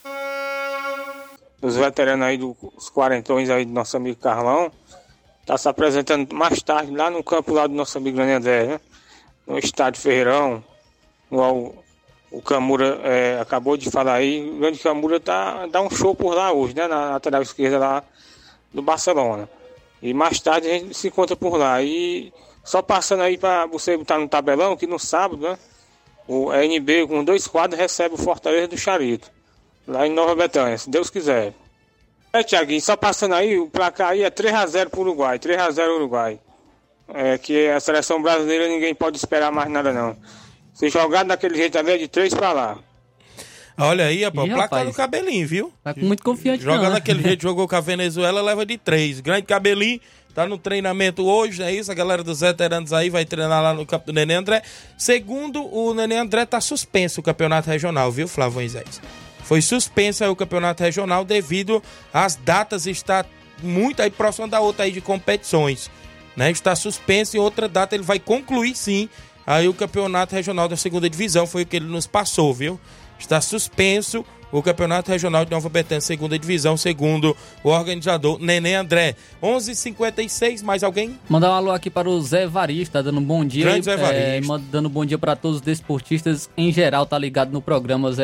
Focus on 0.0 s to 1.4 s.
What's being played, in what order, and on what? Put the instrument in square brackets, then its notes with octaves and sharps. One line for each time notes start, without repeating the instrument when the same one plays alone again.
[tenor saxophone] C#4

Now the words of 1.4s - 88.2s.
dos veteranos aí, dos quarentões aí do nosso amigo Carlão. Tá se apresentando mais tarde lá no campo lá do nosso amigo Grande André, né? No estádio Ferreirão, no o Camura é, acabou de falar aí, o grande Camura tá, dá um show por lá hoje, né? Na lateral esquerda lá do Barcelona. E mais tarde a gente se encontra por lá. E só passando aí para você botar no tabelão que no sábado, né? O NB com dois quadros recebe o Fortaleza do Charito. Lá em Nova Betânia, se Deus quiser. É, Thiaguinho, só passando aí, o placar aí é 3x0 pro Uruguai, 3x0 Uruguai. é, que a seleção brasileira ninguém pode esperar mais nada não. Se jogar daquele jeito ali é de três pra lá. Olha aí, o placar rapaz. do cabelinho, viu? Tá com muito confiante Joga não, né? daquele jeito, jogou com a Venezuela, leva de três. Grande cabelinho, tá no treinamento hoje, é isso? A galera dos veteranos aí vai treinar lá no campo do Nenê André. Segundo, o Nenê André tá suspenso o campeonato regional, viu, Flávio Moisés? Foi suspenso aí o campeonato regional devido às datas estar muito aí próxima da outra aí de competições, né? Está suspenso em outra data ele vai concluir sim aí o campeonato regional da segunda divisão, foi o que ele nos passou, viu? Está suspenso o Campeonato Regional de Nova Betânia, segunda divisão, segundo o organizador Nenê André. 11:56 mais alguém? Mandar um alô aqui para o Zé Evaristo, tá dando um bom dia. Grande Zé É, Evaristo. mandando um bom dia para todos os desportistas em geral, tá ligado no programa Zé